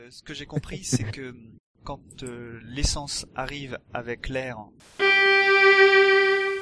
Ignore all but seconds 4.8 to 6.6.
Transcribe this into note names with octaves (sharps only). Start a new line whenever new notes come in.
G4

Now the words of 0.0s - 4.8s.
ce que j'ai compris, c'est que quand euh, l'essence arrive avec l'air